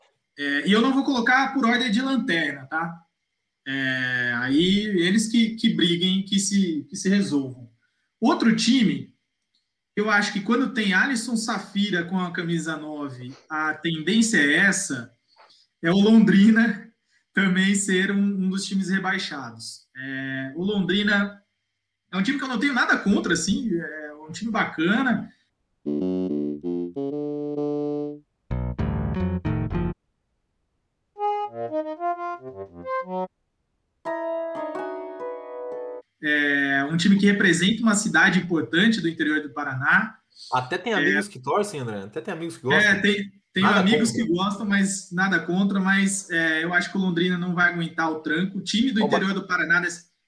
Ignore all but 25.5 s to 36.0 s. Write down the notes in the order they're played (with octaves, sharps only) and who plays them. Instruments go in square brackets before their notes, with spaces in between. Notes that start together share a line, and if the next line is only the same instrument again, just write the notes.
[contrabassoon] D2
F#2
D2
F2
C#3
D3
D3
[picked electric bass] B1
A1 D2 G2
F2 F#3
F1 C2 A2 D#3
F#1 D#2 F3
[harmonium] G#4
A#2
D#4
D#4
F4
F4
C3
G2
F2
C5
F#3
[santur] E4 D#5 A#5 D#6
D4 D#4 C#5 D#5
F#4 G#5
B4
A4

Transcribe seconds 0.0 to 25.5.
É, e eu não vou colocar por ordem de lanterna, tá? É, aí eles que, que briguem, que se, que se resolvam. Outro time, eu acho que quando tem Alisson Safira com a camisa 9, a tendência é essa, é o Londrina também ser um, um dos times rebaixados. É, o Londrina é um time que eu não tenho nada contra, assim, é um time bacana,